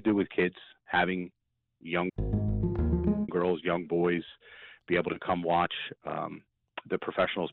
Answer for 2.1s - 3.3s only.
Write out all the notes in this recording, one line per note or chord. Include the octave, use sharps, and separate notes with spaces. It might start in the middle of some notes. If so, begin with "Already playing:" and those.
G#1
G#2
G#1
F3
D#2
F3
G#3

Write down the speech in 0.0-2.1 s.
do with kids having young